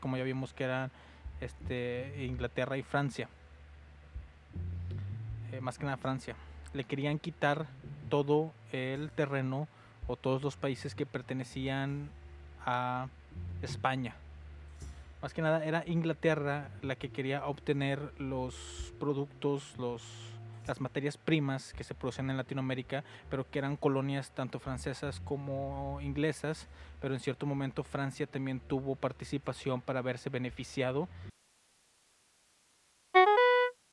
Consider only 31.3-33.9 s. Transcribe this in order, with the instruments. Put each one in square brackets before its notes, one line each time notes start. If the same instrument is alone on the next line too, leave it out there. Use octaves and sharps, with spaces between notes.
[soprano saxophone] F#4
G#4
B4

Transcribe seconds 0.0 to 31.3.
como ya vimos que eran este, Inglaterra y Francia. Eh, más que nada Francia. Le querían quitar todo el terreno o todos los países que pertenecían a España. Más que nada era Inglaterra la que quería obtener los productos, los, las materias primas que se producen en Latinoamérica, pero que eran colonias tanto francesas como inglesas, pero en cierto momento Francia también tuvo participación para verse beneficiado,